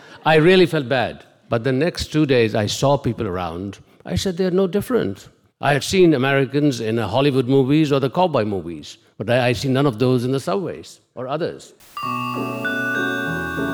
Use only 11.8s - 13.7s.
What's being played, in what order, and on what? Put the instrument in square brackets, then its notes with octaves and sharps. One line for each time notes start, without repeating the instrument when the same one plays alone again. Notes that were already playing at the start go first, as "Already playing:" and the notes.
[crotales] D6
[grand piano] B2 [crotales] C#6
[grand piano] A3 C#4 F#4 [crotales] D6
[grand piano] B2 [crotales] F#6
[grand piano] A3 C#4 F#4 [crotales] G6
[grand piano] E2
C#3 F#3 A3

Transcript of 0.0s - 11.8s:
I really felt bad. But the next two days, I saw people around. I said, They're no different. I had seen Americans in Hollywood movies or the cowboy movies, but I, I see none of those in the subways or others.